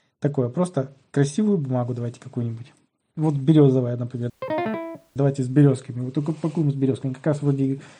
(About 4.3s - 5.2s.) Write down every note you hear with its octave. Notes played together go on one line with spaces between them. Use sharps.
C5
D#4
F4
A3
E4